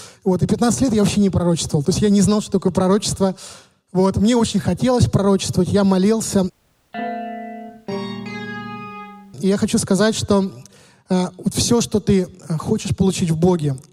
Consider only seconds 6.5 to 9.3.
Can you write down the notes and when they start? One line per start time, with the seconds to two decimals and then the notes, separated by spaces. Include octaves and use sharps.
6.94 A3 B3 F5
7.88 D2 A#2 G3 A#5 C#6
8.26 G#4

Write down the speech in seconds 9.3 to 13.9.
И я хочу сказать, что э, вот все, что ты э, хочешь получить в Боге,